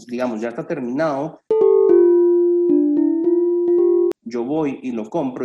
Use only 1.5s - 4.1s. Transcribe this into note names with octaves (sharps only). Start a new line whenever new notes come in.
A4
G4
F4
D4
E4
F4
F4
G4